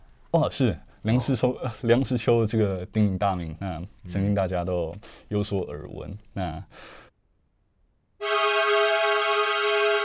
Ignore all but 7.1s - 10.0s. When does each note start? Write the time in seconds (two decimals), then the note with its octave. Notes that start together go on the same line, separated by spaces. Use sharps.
8.19 G#4 E5 C#6 D#6 F6 G6